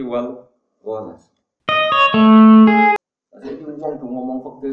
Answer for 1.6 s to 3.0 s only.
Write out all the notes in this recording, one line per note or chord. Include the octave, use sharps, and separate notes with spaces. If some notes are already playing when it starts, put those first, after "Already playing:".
D#5
C#5
A3
G#4